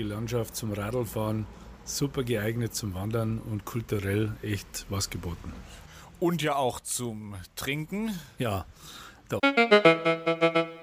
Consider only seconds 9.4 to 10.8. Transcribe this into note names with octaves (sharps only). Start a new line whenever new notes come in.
C#4
A#3
G#3
E3
E3
E3
E3
E3